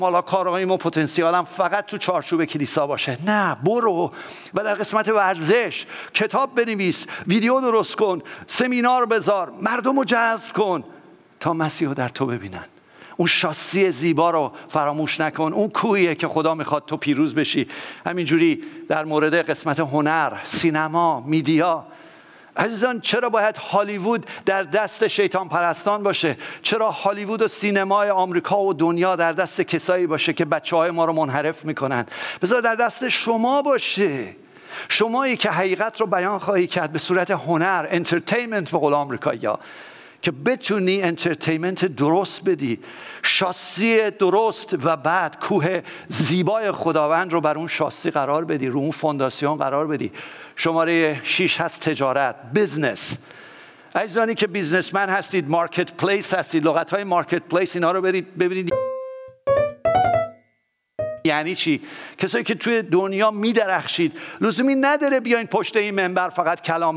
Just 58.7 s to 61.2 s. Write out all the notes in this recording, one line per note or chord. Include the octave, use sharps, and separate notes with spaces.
C5
C#5
D5
E5
F#5
F5
E5
D#5